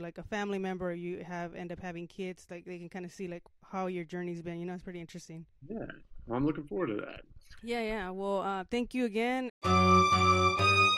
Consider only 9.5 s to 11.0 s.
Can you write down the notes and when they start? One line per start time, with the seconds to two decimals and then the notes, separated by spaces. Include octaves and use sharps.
9.64 F#2 F#3 D6
10.12 F#2 F#3
10.59 G2 G3 D#6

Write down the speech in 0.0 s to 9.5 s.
like a family member. Or you have end up having kids, like they can kind of see like how your journey's been. You know, it's pretty interesting. Yeah, well, I'm looking forward to that. Yeah, yeah. Well, uh, thank you again,